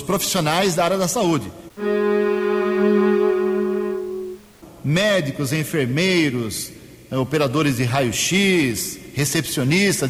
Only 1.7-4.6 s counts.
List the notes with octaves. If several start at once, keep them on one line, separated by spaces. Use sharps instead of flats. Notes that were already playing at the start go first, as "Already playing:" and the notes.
G#3 F#4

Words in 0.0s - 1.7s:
profissionais da área da saúde